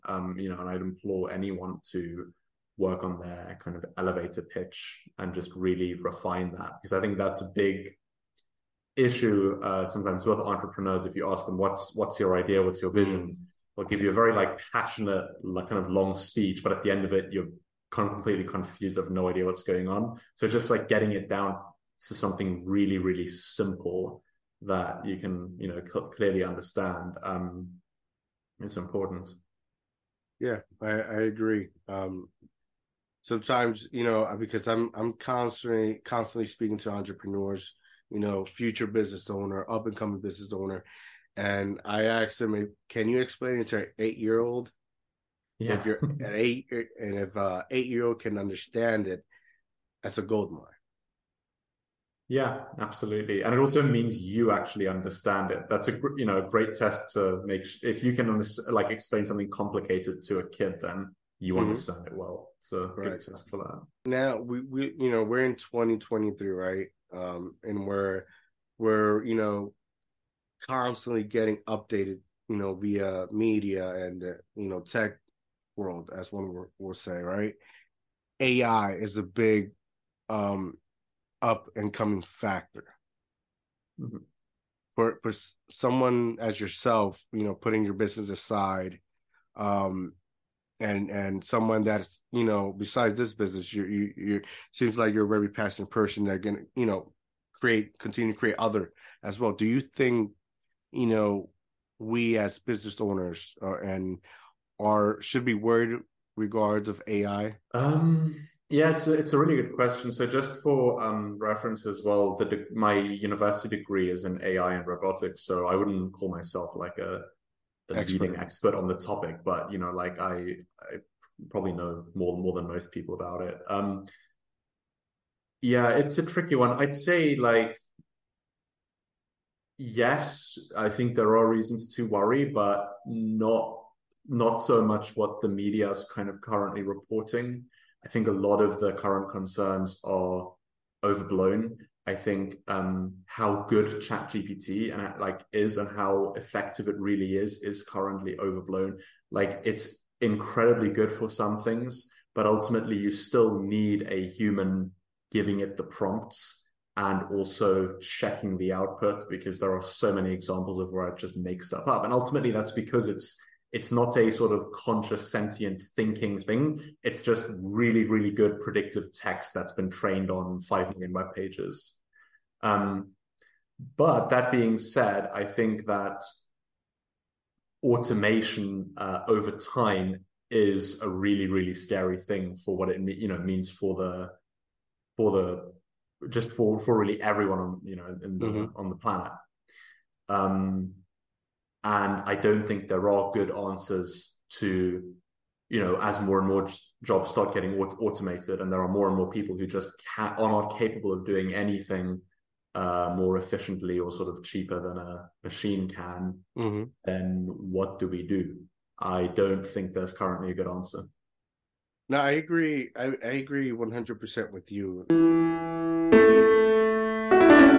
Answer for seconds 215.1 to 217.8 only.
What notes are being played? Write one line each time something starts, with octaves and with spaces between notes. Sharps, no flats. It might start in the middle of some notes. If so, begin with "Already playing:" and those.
Already playing: E3
A3
F#4
E4
D4
C#4